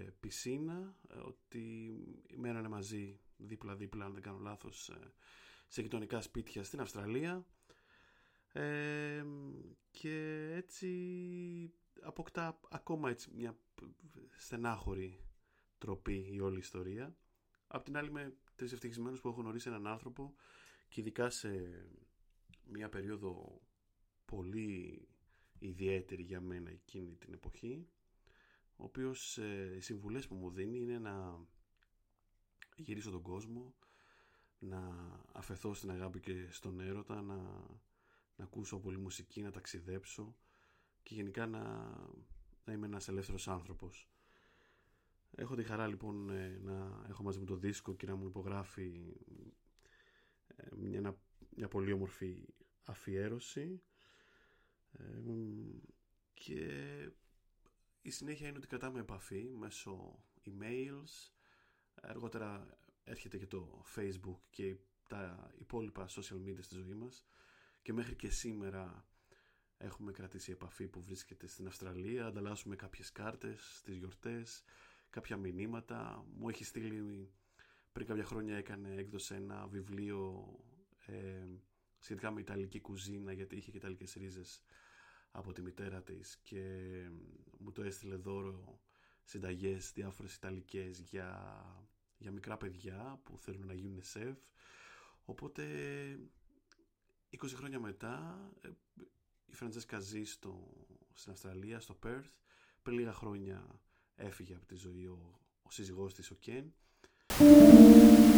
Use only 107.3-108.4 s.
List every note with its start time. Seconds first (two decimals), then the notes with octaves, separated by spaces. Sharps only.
107.40 D4
107.50 D#4
107.60 A3
107.70 A#3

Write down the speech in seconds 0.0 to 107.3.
πισίνα, ε, ότι μένανε μαζί δίπλα-δίπλα, αν δεν κάνω λάθος, ε, σε γειτονικά σπίτια στην Αυστραλία και έτσι αποκτά ακόμα έτσι μια στενάχωρη τροπή η όλη ιστορία. Απ' την άλλη είμαι τρεις ευτυχισμένος που έχω γνωρίσει έναν άνθρωπο και ειδικά σε μια περίοδο πολύ ιδιαίτερη για μένα εκείνη την εποχή ο οποίος ε, οι συμβουλές που μου δίνει είναι να γυρίσω τον κόσμο να αφαιθώ στην αγάπη και στον έρωτα να να ακούσω πολύ μουσική, να ταξιδέψω και γενικά να, να είμαι ένας ελεύθερος άνθρωπος. Έχω τη χαρά λοιπόν ε, να έχω μαζί μου το δίσκο και να μου υπογράφει ε, μια, μια πολύ όμορφη αφιέρωση ε, και η συνέχεια είναι ότι κρατάμε επαφή μέσω emails. Αργότερα έρχεται και το facebook και τα υπόλοιπα social media στη ζωή μας. Και μέχρι και σήμερα έχουμε κρατήσει επαφή που βρίσκεται στην Αυστραλία, ανταλλάσσουμε κάποιες κάρτες στις γιορτές, κάποια μηνύματα. Μου έχει στείλει πριν κάποια χρόνια έκανε έκδοση ένα βιβλίο ε, σχετικά με Ιταλική κουζίνα γιατί είχε και Ιταλικές ρίζες από τη μητέρα της και μου το έστειλε δώρο συνταγές διάφορες Ιταλικές για, για μικρά παιδιά που θέλουν να γίνουν σεφ. Οπότε 20 χρόνια μετά ε, η Φραντζέσκα ζει στο, στην Αυστραλία, στο Πέρθ. Πριν λίγα χρόνια έφυγε από τη ζωή ο, ο σύζυγός της ο Κεν